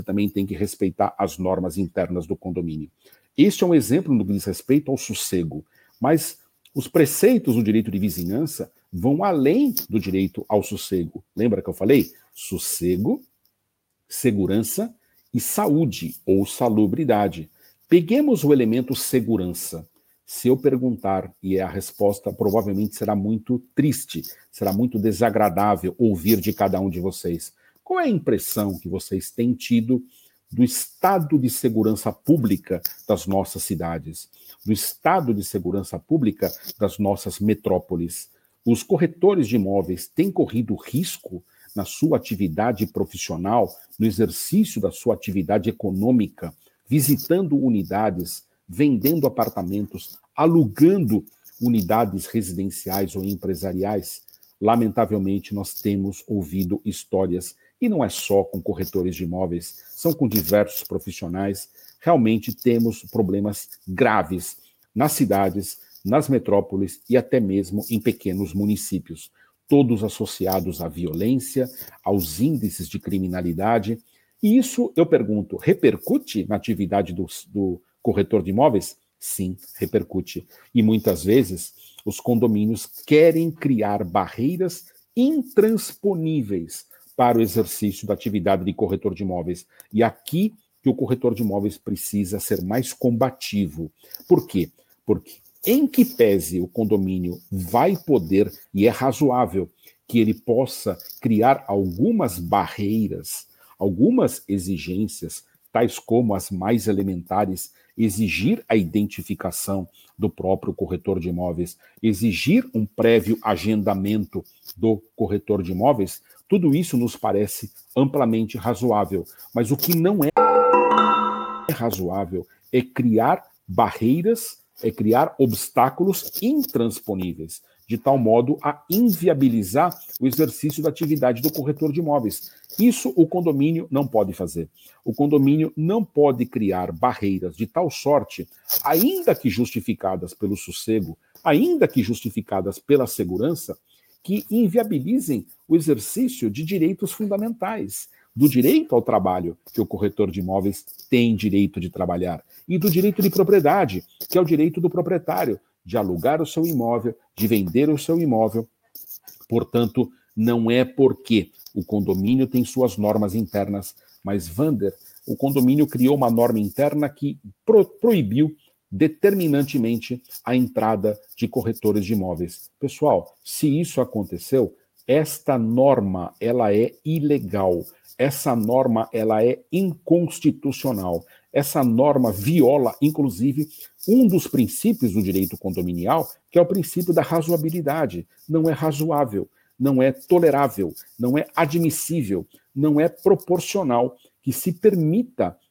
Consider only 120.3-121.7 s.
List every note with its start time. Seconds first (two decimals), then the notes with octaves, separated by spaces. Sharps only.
120.37 B4 A5
120.55 B4
120.73 F4 B5
120.91 F4 C6
120.98 E6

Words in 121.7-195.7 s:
razoável é criar barreiras, é criar obstáculos intransponíveis, de tal modo a inviabilizar o exercício da atividade do corretor de imóveis. Isso o condomínio não pode fazer. O condomínio não pode criar barreiras de tal sorte, ainda que justificadas pelo sossego, ainda que justificadas pela segurança, que inviabilizem o exercício de direitos fundamentais, do direito ao trabalho, que o corretor de imóveis tem direito de trabalhar, e do direito de propriedade, que é o direito do proprietário, de alugar o seu imóvel, de vender o seu imóvel. Portanto, não é porque o condomínio tem suas normas internas, mas Vander, o condomínio criou uma norma interna que pro proibiu determinantemente a entrada de corretores de imóveis. Pessoal, se isso aconteceu, esta norma ela é ilegal. Essa norma ela é inconstitucional. Essa norma viola, inclusive, um dos princípios do direito condominial, que é o princípio da razoabilidade. Não é razoável, não é tolerável, não é admissível, não é proporcional que se permita